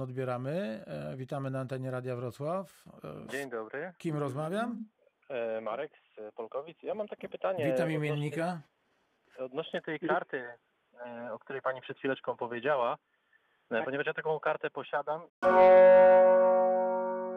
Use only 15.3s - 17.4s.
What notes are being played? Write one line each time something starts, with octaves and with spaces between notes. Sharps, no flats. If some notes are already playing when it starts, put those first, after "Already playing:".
F#3 A#3 F#4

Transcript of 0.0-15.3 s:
odbieramy. E, witamy na antenie Radia Wrocław. E, Dzień dobry, z kim rozmawiam? e, Marek z Polkowic. Ja mam takie pytanie Witam odnośnie, imiennika. odnośnie tej karty, o której Pani przed chwileczką powiedziała, Tak. ponieważ ja taką kartę posiadam